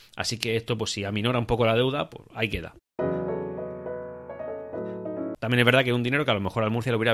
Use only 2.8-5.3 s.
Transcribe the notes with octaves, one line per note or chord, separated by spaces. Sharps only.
E2 C#3 F#3 B4 D#5
A4 C#5
B4 D#5
B4 D#5
C#5
D#5
A4 C#5
A2 F#3 A3 B4 D#5
D#4
C#4 E4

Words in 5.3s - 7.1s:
También es verdad que es un dinero que a lo mejor al Murcia le hubiera